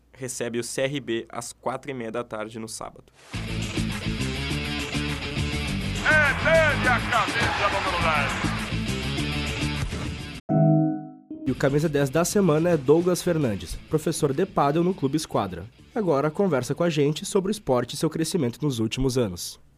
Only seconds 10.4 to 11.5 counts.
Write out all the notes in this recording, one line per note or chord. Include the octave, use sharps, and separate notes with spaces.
D#3 G#3 C4 D#4 E5 F#5
D#4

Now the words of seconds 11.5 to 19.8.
E o camisa 10 da semana é Douglas Fernandes, professor de pádel no Clube Esquadra. Agora conversa com a gente sobre o esporte e seu crescimento nos últimos anos.